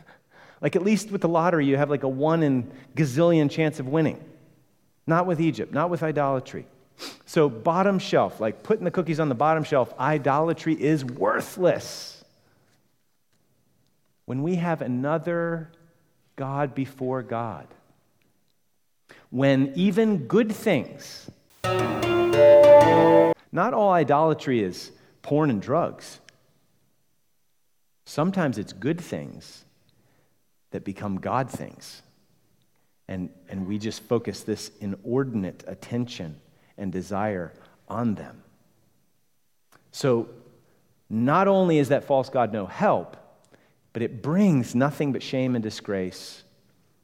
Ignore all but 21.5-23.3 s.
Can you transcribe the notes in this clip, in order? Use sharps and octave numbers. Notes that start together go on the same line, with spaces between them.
F#3
D#2
F4
D3
D4
E3